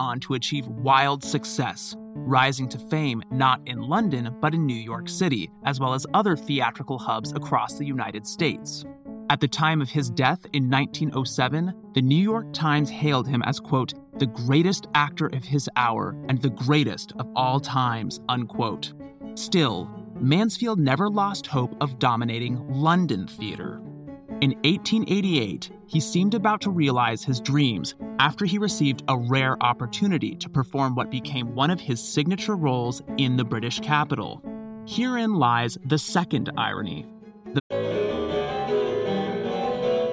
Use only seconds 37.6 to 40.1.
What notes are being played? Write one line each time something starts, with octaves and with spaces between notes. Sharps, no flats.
A1 C#4
D#4
G#2 F3 D4
D#2 D4
D3 F3 G#3 D4
C#2 C4
B2 G#3 B3
A1 F4
G2 D#3 G3
A#1
A#2 F#3
C4
C#2 B3
B2 F#3 A3